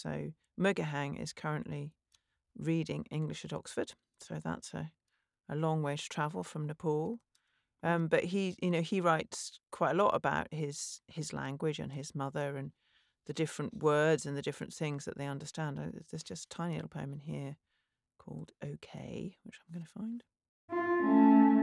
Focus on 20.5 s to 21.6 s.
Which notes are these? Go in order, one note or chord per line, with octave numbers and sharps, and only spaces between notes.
F4
A3 C#4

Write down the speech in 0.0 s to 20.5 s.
So Mukahang is currently reading English at Oxford. So that's a, a long way to travel from Nepal. Um, but he, you know, he writes quite a lot about his his language and his mother and the different words and the different things that they understand. Uh, There's just a tiny little poem in here called "Okay," which I'm going to find.